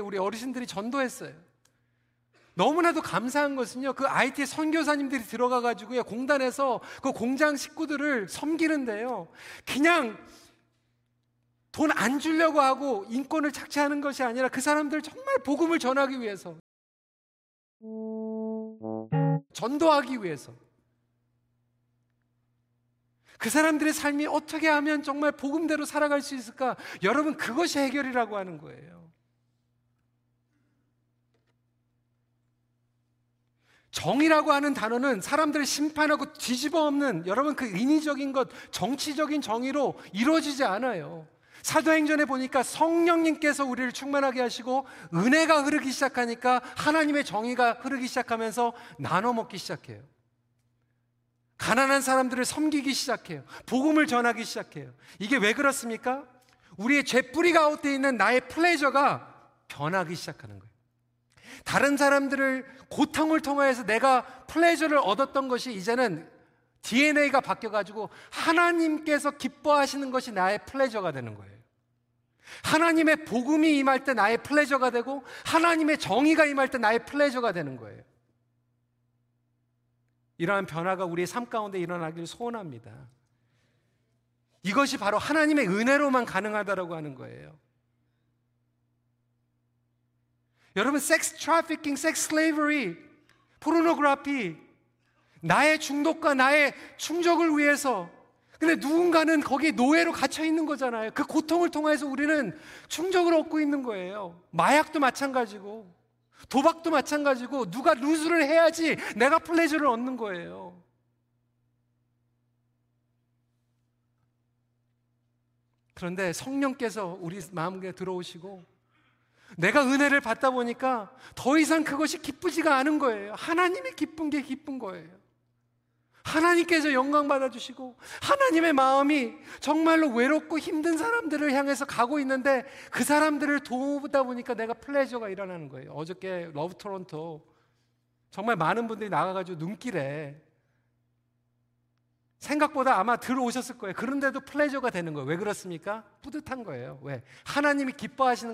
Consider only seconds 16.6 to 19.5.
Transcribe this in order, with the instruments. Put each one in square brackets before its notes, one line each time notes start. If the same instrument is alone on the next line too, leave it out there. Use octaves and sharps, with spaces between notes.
[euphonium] A3
A2
[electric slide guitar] D#3 A#4 G#5 [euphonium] C#4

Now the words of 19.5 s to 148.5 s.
전도하기 위해서. 그 사람들의 삶이 어떻게 하면 정말 복음대로 살아갈 수 있을까? 여러분, 그것이 해결이라고 하는 거예요. 정의라고 하는 단어는 사람들을 심판하고 뒤집어 엎는 여러분 그 인위적인 것, 정치적인 정의로 이루어지지 않아요. 사도행전에 보니까 성령님께서 우리를 충만하게 하시고 은혜가 흐르기 시작하니까 하나님의 정의가 흐르기 시작하면서 나눠 먹기 시작해요. 가난한 사람들을 섬기기 시작해요. 복음을 전하기 시작해요. 이게 왜 그렇습니까? 우리의 죄뿌리 가운데 있는 나의 플레저가 변하기 시작하는 거예요. 다른 사람들을 고통을 통해서 내가 플레저를 얻었던 것이 이제는 DNA가 바뀌어가지고 하나님께서 기뻐하시는 것이 나의 pleasure가 되는 거예요. 하나님의 복음이 임할 때 나의 pleasure가 되고 하나님의 정의가 임할 때 나의 pleasure가 되는 거예요. 이러한 변화가 우리의 삶 가운데 일어나기를 소원합니다. 이것이 바로 하나님의 은혜로만 가능하다라고 하는 거예요. 여러분, sex trafficking, sex slavery, 포르노그라피 나의 중독과 나의 충족을 위해서 근데 누군가는 거기 노예로 갇혀 있는 거잖아요. 그 고통을 통해서 우리는 충족을 얻고 있는 거예요. 마약도 마찬가지고, 도박도 마찬가지고, 누가 루즈를 해야지 내가 플레저를 얻는 거예요. 그런데 성령께서 우리 마음에 들어오시고, 내가 은혜를 받다 보니까 더 이상 그것이 기쁘지가 않은 거예요. 하나님이 기쁜 게 기쁜 거예요. 하나님께서 영광 받아주시고 하나님의 마음이 정말로 외롭고 힘든 사람들을 향해서 가고 있는데 그 사람들을 도우다 보니까 내가 pleasure가 일어나는 거예요. 어저께 Love Toronto 정말 많은 분들이 나가가지고 눈길에 생각보다 아마 들어오셨을 거예요. 그런데도 pleasure가 되는 거예요. 왜 그렇습니까? 뿌듯한 거예요. 왜? 하나님이 기뻐하시는